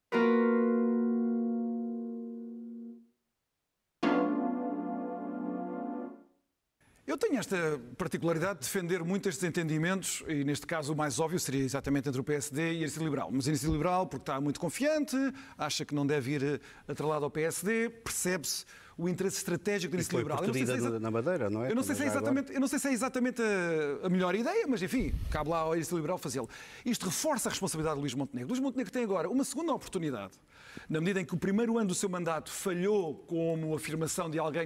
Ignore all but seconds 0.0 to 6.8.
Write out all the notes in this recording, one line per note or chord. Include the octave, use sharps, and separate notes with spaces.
A#3 F4 F#4 A#4 B4
F#3 A3 B3 C#4 D4 F4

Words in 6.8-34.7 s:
Eu tenho esta particularidade de defender muito estes entendimentos, e neste caso o mais óbvio seria exatamente entre o PSD e a Iniciativa Liberal. Mas a Iniciativa Liberal, porque está muito confiante, acha que não deve ir eh, atrelado ao PSD, percebe-se o interesse estratégico da Iniciativa Liberal. Eu não sei se é na Madeira, não é? Eu não sei se é exatamente, eu não sei se é exatamente a, a melhor ideia, mas enfim, cabe lá ao Iniciativa Liberal fazê-lo. Isto reforça a responsabilidade de Luís Montenegro. Luís Montenegro tem agora uma segunda oportunidade na medida em que o primeiro ano do seu mandato falhou como afirmação de alguém